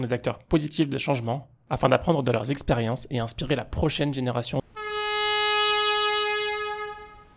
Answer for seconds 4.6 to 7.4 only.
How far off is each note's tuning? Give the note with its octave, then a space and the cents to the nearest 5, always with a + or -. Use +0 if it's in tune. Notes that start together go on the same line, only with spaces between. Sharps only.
G#4 +20